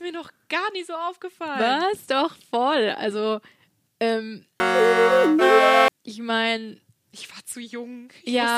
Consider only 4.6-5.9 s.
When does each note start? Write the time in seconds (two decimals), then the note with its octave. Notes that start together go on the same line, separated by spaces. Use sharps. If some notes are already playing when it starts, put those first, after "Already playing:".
Already playing: F#3 A#3
4.74 C5
4.80 A4
4.85 A#4
4.96 A#4
5.10 C5
5.25 D#4
5.39 A3 C4 F#4
5.50 A4
5.61 D#5
5.72 F5